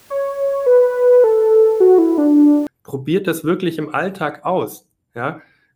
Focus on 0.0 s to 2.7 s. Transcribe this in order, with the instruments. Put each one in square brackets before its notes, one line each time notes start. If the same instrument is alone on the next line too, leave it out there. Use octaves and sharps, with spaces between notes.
[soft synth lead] C#5
B4
A4
F#4
E4
D4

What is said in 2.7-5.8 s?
probiert das wirklich im Alltag aus? Ja,